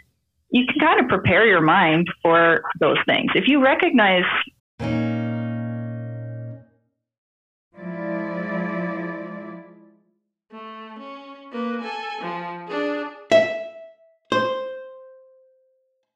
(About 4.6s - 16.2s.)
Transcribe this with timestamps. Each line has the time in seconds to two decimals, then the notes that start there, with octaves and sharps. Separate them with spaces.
4.79 A#2 A#3 C#4 D#4
7.75 F3 G#3 E4 D5
10.52 A3
10.98 C#4
11.52 A#3 B4
11.81 A4 G#5
12.21 F3
12.68 D4 G#4
13.32 E5
14.32 C5